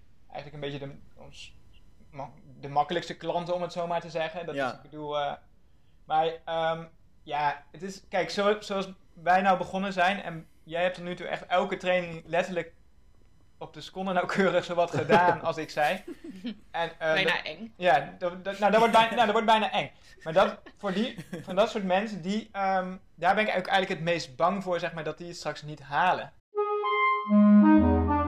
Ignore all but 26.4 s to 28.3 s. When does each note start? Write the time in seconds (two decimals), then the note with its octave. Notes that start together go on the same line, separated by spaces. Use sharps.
26.55 G#4
26.83 C6
27.27 G#3
27.62 D#4
27.78 E2
28.06 D4